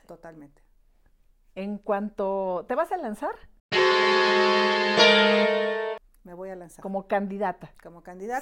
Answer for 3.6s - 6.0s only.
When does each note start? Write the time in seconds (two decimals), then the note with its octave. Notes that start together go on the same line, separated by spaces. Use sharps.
3.73 G#3 F#4 A4 C5
4.97 A3 A#4 D#5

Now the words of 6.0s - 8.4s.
Me voy a lanzar. Como candidata. Como candidata.